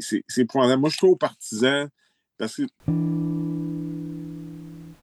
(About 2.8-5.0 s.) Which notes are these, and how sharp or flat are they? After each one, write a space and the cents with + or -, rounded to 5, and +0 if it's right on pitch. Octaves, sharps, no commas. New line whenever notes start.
E3 +0 D4 +0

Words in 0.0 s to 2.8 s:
point. Moi, je trouve partisan, parce que